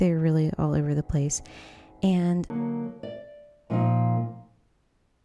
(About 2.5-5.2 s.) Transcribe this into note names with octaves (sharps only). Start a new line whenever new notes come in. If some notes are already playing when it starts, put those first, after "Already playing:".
Already playing: D3 F#3 A#3 D#4 C#5
D5
A#2 F3 A#3 D#4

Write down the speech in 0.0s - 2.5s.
They're really all over the place. And